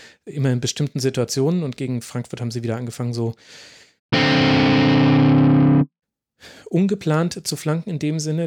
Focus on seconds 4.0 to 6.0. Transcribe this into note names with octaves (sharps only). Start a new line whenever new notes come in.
D3 C4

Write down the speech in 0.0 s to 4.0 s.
immer in bestimmten Situationen. Und gegen Frankfurt haben sie wieder angefangen, so